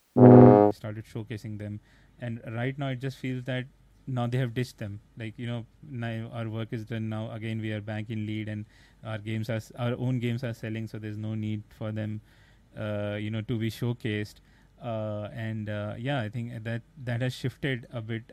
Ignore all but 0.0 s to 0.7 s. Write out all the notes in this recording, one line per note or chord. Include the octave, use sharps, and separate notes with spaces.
G#2 B2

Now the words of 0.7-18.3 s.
started showcasing them. And right now, it just feels that now they have ditched them. Like you know now our work is done. Now again we are back in lead and our games are our own games are selling so there's no need for them uh, you know to be showcased. Uh, and uh, yeah i think that that has shifted a bit.